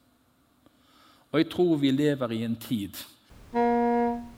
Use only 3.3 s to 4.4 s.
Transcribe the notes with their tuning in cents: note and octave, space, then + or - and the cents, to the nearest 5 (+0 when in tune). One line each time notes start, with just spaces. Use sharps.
A#3 +35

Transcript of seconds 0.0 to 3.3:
og jeg tror vi lever i en tid